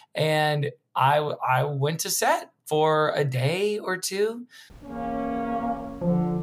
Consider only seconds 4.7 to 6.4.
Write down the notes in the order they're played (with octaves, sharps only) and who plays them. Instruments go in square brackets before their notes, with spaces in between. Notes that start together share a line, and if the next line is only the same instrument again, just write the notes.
[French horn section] E2 C#4 [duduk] A#3
[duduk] D3 [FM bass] F3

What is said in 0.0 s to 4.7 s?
and I I went to set for a day or two